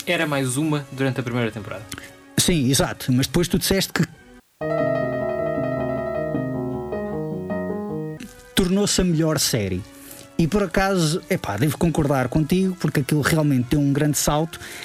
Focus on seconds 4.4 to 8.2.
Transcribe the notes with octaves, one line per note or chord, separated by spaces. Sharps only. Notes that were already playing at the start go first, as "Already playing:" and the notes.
D#3 D#5
E5
C3 D#5
E5
D#5
D2 E5
D#5
D2 E5
D#5
D#3 E5
D#5
C3 E5
D#5
E5
D2 D#5
E5
D2 D#5
E5
D#3 D#5
C3 D#5
D2
D2
G#3 D#5
D#3
F#2
F#2 D#5
G#3
D#3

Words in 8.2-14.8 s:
tornou-se a melhor série. E por acaso, epá, devo concordar contigo, porque aquilo realmente tem um grande salto